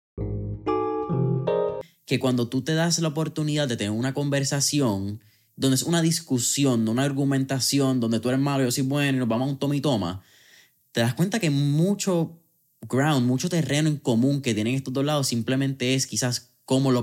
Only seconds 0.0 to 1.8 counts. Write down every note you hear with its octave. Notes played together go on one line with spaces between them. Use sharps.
A1 G#2
D#4 F#4 A4 G#5 D6
C3 E3 F3
G#4 A#4 C5 D5 D#5 A#5